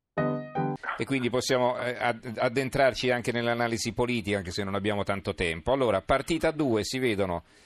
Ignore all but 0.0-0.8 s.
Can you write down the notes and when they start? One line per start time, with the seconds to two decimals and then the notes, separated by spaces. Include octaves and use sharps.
0.17 D3 G3 B3 D#5
0.55 D3 G3 B3 G5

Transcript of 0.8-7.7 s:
e quindi possiamo eh, addentrarci anche nell'analisi politica anche se non abbiamo tanto tempo. Allora, partita 2 si vedono